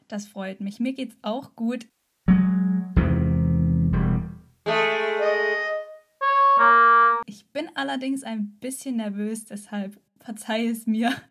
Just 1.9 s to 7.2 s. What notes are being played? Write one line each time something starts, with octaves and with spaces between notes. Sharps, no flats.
F#3 G#3
E2 G#2 C3 D#3
E1 G3
G#3 A3
D#5
C#5
A#3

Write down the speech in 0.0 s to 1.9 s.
Das freut mich. Mir geht's auch gut.